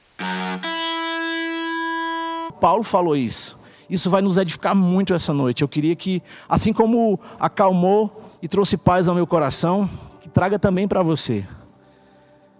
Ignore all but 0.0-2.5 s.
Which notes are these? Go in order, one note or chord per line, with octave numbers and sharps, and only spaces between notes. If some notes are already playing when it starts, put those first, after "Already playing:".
F#2 F#3
E4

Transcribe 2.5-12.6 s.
Paulo falou isso. Isso vai nos edificar muito essa noite. Eu queria que, assim como acalmou e trouxe paz ao meu coração, que traga também para você.